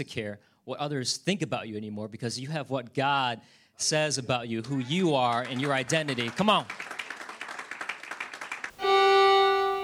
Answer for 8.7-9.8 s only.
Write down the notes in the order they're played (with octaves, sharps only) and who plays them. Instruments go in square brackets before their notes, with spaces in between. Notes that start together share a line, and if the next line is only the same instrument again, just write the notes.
[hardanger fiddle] G4 F#5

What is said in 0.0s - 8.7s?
care what others think about you anymore because you have what God says about you, who you are, and your identity. Come on.